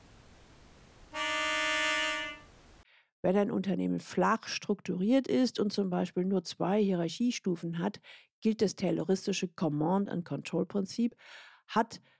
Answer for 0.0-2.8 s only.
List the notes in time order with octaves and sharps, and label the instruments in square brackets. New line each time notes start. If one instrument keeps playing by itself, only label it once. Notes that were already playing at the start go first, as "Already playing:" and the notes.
[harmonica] D4 D#4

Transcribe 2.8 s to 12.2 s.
Wenn ein Unternehmen flach strukturiert ist und zum Beispiel nur zwei Hierarchiestufen hat, gilt das tayloristische Command-and-Control-Prinzip, hat